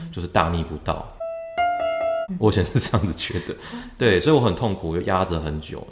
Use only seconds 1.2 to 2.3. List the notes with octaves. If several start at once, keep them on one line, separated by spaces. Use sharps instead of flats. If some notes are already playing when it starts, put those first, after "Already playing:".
Already playing: E5
F5
E5
E5